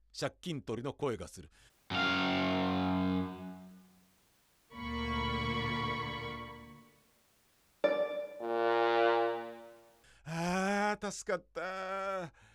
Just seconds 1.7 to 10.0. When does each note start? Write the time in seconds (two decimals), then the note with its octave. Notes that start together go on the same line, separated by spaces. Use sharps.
1.91 F#2 F5
4.72 D2 A#2 A#3 D5 B5 C#6
7.84 D5
8.41 A#2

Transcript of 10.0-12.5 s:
あー助かった